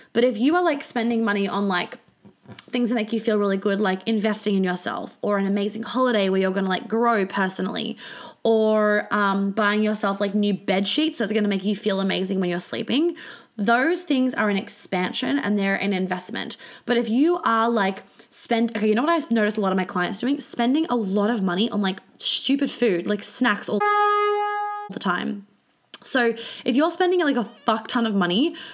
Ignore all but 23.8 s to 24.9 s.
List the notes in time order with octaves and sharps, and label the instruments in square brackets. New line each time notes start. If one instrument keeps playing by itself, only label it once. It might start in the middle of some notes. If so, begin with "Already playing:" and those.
Already playing: [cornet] G#4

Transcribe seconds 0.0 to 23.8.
But if you are like spending money on like things that make you feel really good, like investing in yourself or an amazing holiday where you're going to like grow personally or um, buying yourself like new bed sheets that's going to make you feel amazing when you're sleeping. Those things are an expansion and they're an investment. But if you are like, spend okay you know what i've noticed a lot of my clients doing spending a lot of money on like stupid food like snacks all